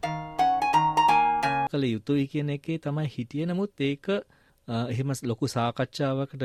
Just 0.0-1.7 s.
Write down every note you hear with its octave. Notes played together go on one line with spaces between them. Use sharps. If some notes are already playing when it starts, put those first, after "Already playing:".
D#3 F5
C#4 F#5
G#5
D#3 A#5
A#5
A#3 G#5
C#3 G#5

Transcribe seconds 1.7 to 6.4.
කළ යුතුයි කියන එකේ තමයි හිටියේ. නමුත් ඒක එහෙම ලොකු සාකච්ඡාවකට